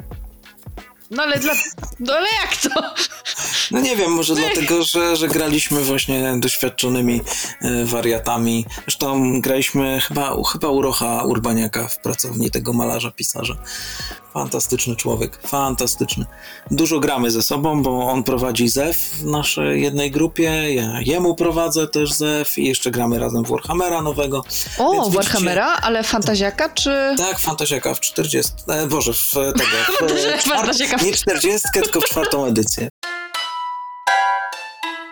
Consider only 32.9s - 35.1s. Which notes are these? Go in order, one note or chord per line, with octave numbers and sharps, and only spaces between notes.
F4
B5 E6
C#5 F5 G5 B5
A5
E4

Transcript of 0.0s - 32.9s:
No ale dla... No ale jak to? No nie wiem, może dlatego, że, że graliśmy właśnie doświadczonymi e, wariatami. Zresztą graliśmy chyba, chyba u Rocha Urbaniaka w pracowni tego malarza, pisarza. Fantastyczny człowiek, fantastyczny. Dużo gramy ze sobą, bo on prowadzi ZEF w naszej jednej grupie, ja jemu prowadzę też ZEF i jeszcze gramy razem w Warhammera nowego. O, Więc widzicie- Warhammera, ale fantaziaka, czy... Tak, Fantasiaka w 40. E, Boże, w tego. W, Fantasiaka, Nie 40, tylko w czwartą edycję.